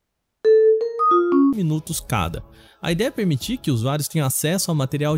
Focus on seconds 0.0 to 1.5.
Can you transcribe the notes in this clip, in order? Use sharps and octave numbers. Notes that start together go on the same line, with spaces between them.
A4
A#4
D#6
F4
C#4